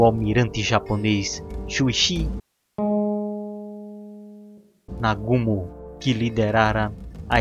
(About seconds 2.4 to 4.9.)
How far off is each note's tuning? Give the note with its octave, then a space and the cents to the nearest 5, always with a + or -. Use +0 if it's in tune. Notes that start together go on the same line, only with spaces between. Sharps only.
G#3 +5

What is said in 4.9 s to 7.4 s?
Nagumo, que liderara a